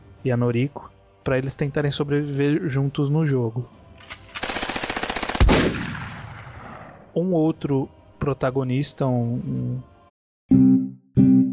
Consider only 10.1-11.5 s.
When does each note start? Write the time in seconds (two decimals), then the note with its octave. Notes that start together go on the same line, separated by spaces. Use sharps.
10.51 C3 G3 C4
11.17 C3 G3 C4